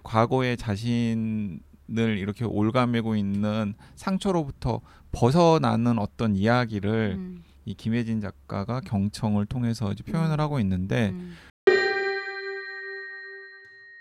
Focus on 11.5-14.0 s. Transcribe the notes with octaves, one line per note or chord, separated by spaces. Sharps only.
G4 A#6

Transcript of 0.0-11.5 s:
과거의 자신을 이렇게 올가매고 있는 상처로부터 벗어나는 어떤 이야기를 음, 이 김혜진 작가가 경청을 통해서 이제 표현을 음. 하고 있는데 음,